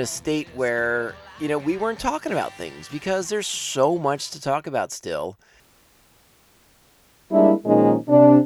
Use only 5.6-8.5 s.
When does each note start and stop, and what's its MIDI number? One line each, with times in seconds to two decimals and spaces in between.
7.32 7.53 55
7.32 7.53 56
7.32 7.53 58
7.32 7.53 62
7.32 7.53 64
7.66 7.95 46
7.66 7.95 51
7.66 7.95 53
7.66 7.95 56
7.66 7.95 61
7.66 7.95 63
8.09 8.38 48
8.09 8.38 62